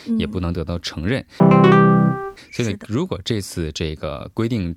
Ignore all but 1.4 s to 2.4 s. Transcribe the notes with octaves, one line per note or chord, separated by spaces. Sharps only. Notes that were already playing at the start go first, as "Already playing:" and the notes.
Already playing: C3 E3 G3
C4
F#4
G4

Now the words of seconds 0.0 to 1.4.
也不能得到承认。